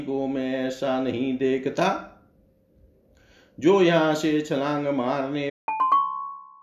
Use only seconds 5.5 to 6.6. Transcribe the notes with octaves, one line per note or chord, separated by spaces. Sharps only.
A5
C6
C#6